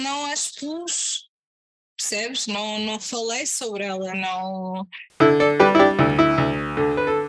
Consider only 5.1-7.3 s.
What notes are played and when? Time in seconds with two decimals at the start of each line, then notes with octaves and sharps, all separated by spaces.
5.20 D3 E4
5.40 A4 D5
5.60 G3 G4 B4
5.75 E4
5.79 D4 G4
5.99 D2 E4
6.19 E4
6.38 D2
6.77 D3
6.97 B4
7.07 A4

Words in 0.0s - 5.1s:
não a expus, percebes? Não, não falei sobre ela, não,